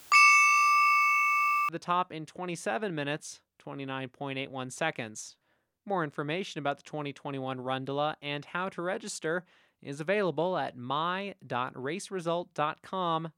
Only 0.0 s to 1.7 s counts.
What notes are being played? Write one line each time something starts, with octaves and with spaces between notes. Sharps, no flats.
D6 C#7 E7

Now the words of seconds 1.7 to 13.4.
the top in 27 minutes 29.81 seconds. More information about the 2021 Rundola and how to register is available at my.raceresult.com